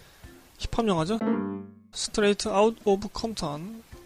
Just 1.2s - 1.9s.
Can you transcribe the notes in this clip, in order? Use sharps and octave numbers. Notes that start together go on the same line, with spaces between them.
A3
A#3
G2